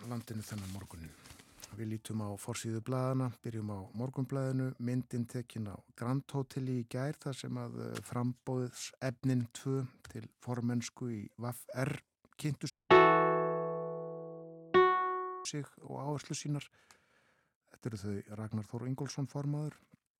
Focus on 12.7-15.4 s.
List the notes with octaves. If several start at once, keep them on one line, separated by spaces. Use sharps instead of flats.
E3 F#4 A4
F#4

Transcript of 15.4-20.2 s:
sig og áherslu sínar. Þetta eru þau Ragnar Þór Ingólfsson formaður